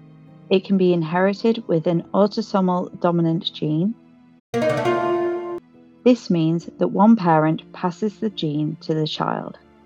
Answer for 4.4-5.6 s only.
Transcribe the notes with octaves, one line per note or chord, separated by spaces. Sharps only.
A#3
D#4
D3
A3
F4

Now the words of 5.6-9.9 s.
this means that one parent passes the gene to the child.